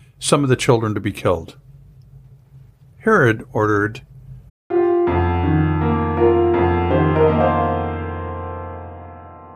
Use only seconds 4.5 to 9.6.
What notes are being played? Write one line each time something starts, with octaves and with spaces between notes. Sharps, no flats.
F4 G4
F2
D#3
A#3
F4 A#4
F2
D#3 G4 C5
A#4 D#5
A#3 D#5
C5 F5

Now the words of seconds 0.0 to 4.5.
some of the children to be killed. Herod ordered